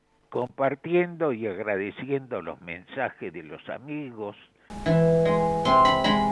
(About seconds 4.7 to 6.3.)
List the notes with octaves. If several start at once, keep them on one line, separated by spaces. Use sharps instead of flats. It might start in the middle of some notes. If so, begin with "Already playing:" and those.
Already playing: G#3
E3
G#3
C3 C6
B5
G#3 B5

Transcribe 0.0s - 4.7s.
compartiendo y agradeciendo los mensajes de los amigos,